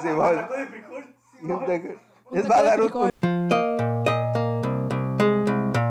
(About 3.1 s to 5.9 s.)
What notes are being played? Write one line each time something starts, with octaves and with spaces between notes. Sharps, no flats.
F3
A#3 D#5
A#2
A#2 D#5
A#3
C2
C2
G#3
C2
A#2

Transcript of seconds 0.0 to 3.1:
sí. Y un taco- Un Les taco va a de dar un, frijol.